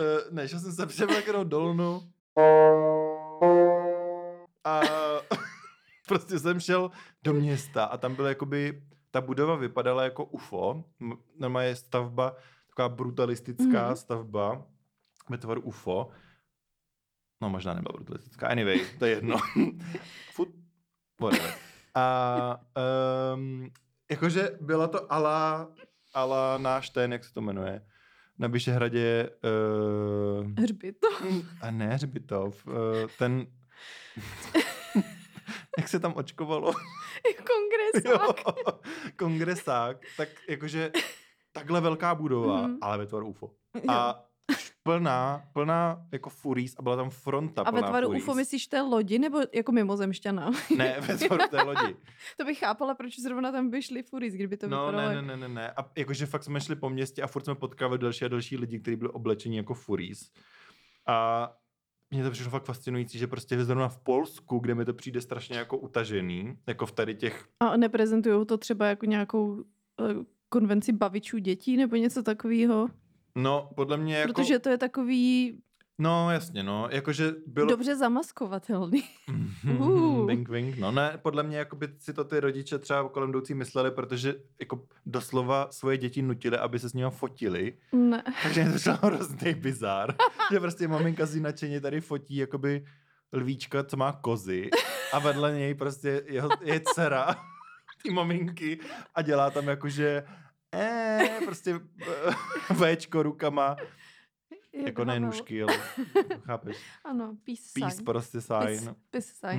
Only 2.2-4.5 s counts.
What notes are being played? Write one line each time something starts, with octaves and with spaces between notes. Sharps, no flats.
D#3
F3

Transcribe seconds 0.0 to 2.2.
ne, šel jsem se převléknout do Lunu